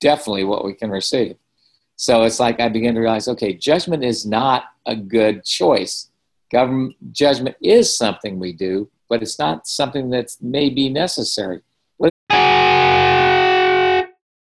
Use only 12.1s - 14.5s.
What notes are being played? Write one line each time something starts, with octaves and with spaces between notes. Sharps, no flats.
F#4 G#4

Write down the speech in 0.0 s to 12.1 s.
definitely what we can receive. So it's like I begin to realize okay, judgment is not a good choice. Government judgment is something we do, but it's not something that may be necessary. What